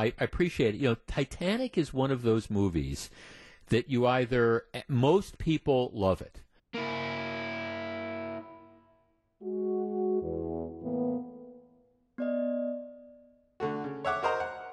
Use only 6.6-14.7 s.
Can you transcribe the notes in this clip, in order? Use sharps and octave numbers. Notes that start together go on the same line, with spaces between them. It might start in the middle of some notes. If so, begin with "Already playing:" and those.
A#3 E4
G#3 F#4
E2
A2 E3 A#3 B3
B3 D5 D#5
D3 A3 F#4
C#3
C#5 E5 F#5 D6
F#4 A#4 C5 D#5 A#5
F#5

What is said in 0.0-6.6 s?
I, I appreciate it. You know, Titanic is one of those movies that you either most people love it,